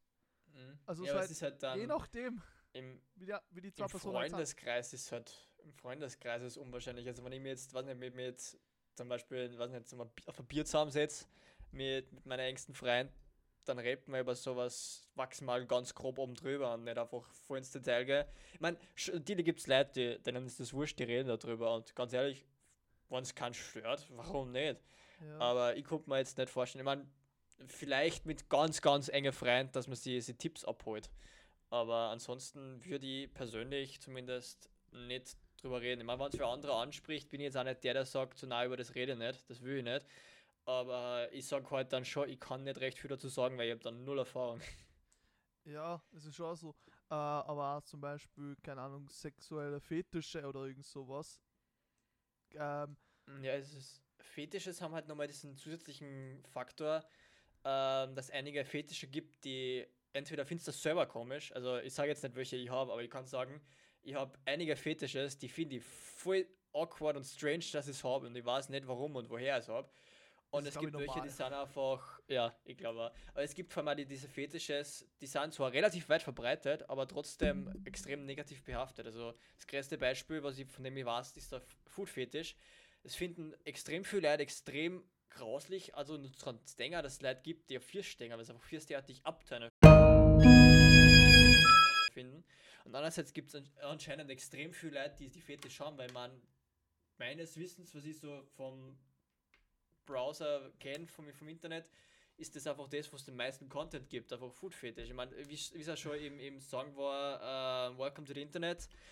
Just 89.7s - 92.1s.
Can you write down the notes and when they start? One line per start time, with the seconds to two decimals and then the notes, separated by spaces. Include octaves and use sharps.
89.83 G#1 D2 D#3 D#5
90.44 B3 G#6 D#7
91.64 E6